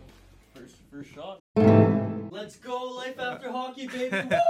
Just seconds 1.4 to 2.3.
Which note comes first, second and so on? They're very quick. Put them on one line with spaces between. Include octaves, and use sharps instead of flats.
A3 G#2 C3 E3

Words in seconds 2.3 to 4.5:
Let's go, life after hockey, baby.